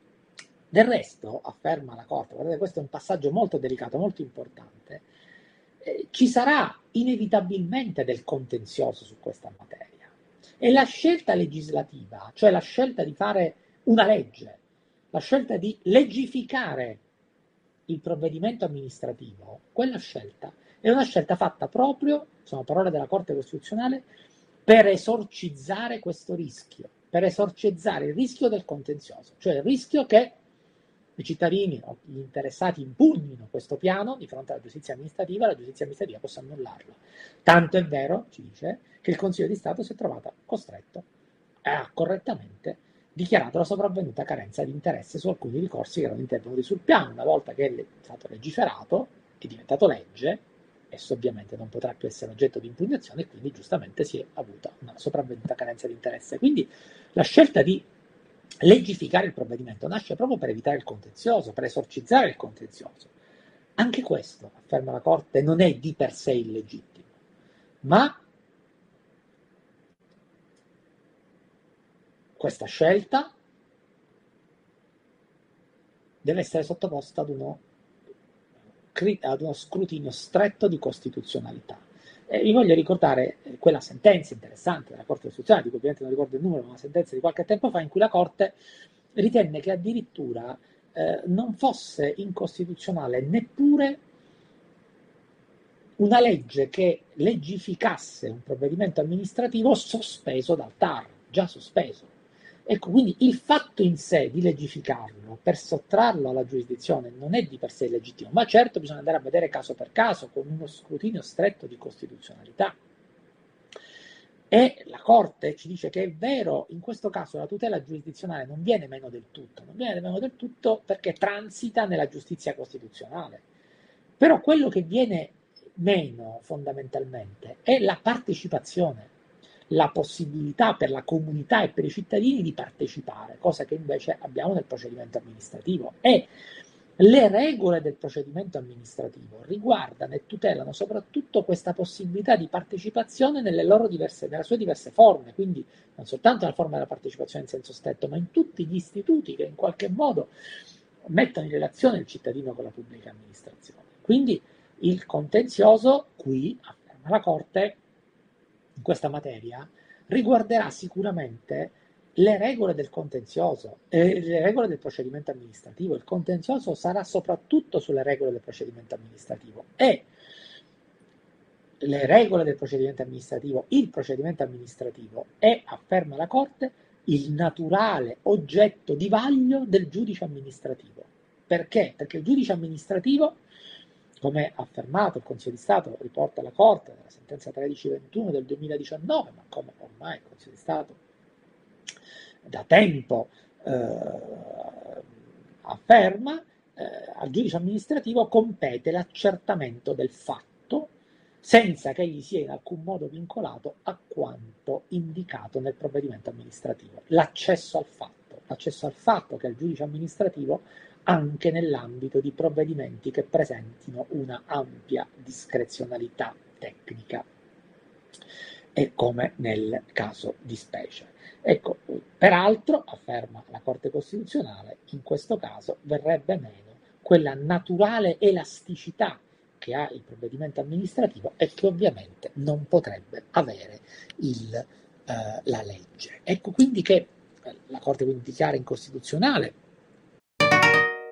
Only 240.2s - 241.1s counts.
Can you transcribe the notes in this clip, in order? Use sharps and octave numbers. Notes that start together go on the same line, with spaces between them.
D5
F#4
A#4
D#5